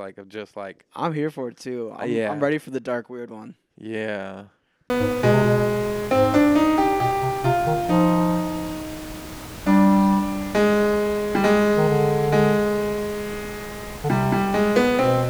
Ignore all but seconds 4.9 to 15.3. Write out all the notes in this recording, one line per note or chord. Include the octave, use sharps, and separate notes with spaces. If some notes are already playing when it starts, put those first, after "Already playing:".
Already playing: B3
G#2
B2 G#3
C3
B2
G#2 C4
D4
D#4
G4
B2 G4
C3
C3 F4
D#3
F3 D#4
G3 D4
G#3
G3
G#3
D#3
D3
G#3
D3
C3 G3
G3
G#3
B3
B2 C4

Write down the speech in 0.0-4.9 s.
Like, of just like, I'm here for it too. Uh, I'm, yeah. I'm ready for the dark weird one. yeah.